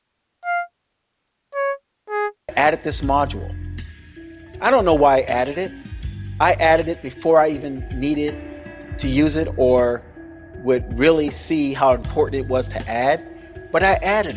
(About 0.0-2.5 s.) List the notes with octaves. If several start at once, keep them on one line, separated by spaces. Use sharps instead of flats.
F5
C#5
G#4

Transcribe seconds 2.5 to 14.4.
added this module. I don't know why I added it. I added it before I even needed to use it or would really see how important it was to add. But I added